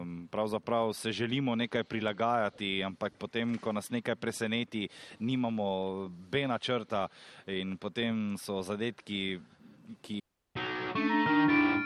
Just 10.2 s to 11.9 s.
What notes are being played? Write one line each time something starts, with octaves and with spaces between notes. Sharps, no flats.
F#3 D#4
A3 C#4 D4 C#6
D4 A#5
D#3 D4 F6
G#2 E4 G4 A6 D7